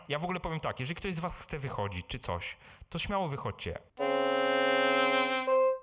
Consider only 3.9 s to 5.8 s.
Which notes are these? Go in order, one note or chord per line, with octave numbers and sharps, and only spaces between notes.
C#3 C4
C5